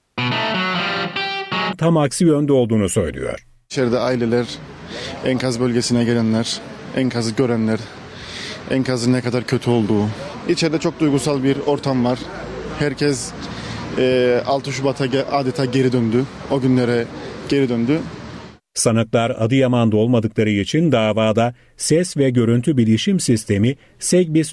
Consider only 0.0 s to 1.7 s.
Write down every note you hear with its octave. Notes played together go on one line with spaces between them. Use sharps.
B2
A3 D#4
F#3
F3 G3
G4
F#3 G#3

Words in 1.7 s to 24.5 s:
tam aksi yönde olduğunu söylüyor. İçeride aileler, enkaz bölgesine gelenler, enkazı görenler, enkazın ne kadar kötü olduğu. İçeride çok duygusal bir ortam var. Herkes e, 6 Şubat'a adeta geri döndü. O günlere geri döndü. Sanıklar Adıyaman'da olmadıkları için davada ses ve görüntü bilişim sistemi SEGBİS